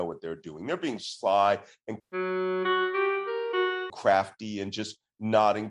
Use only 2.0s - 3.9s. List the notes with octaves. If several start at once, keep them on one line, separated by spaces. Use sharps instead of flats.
F#3
F#4
G4
A#4
F#4